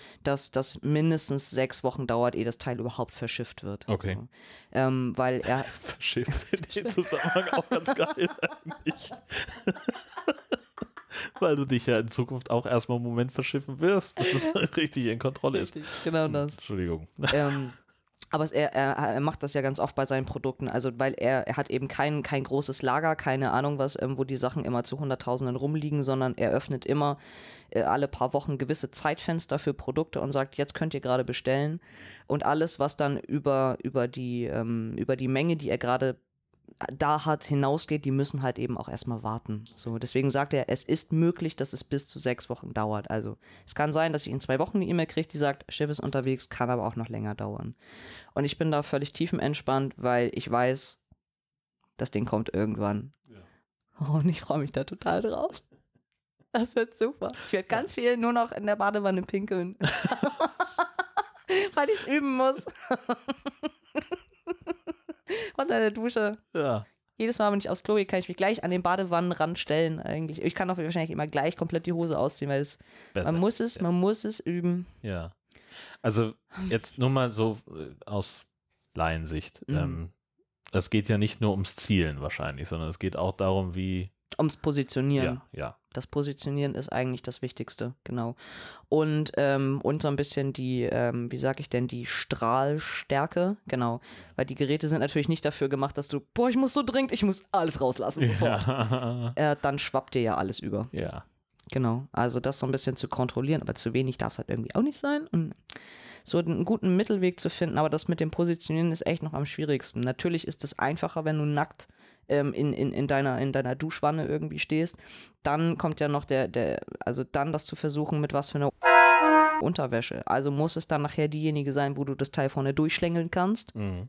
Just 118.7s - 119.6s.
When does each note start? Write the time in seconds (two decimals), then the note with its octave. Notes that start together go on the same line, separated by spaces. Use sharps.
118.84 F4 B4 E5 F5 G#5 A#5
119.22 D#4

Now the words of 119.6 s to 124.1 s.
Unterwäsche. Also muss es dann nachher diejenige sein, wo du das Teil vorne durchschlängeln kannst, Mhm.